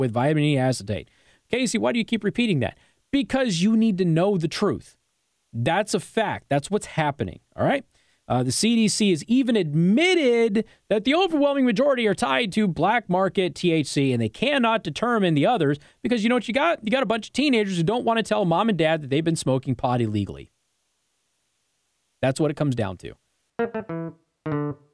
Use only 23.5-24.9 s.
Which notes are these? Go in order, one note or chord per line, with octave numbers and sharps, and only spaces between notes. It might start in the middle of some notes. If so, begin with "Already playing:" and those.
A#3
A3
E3
D#3
D3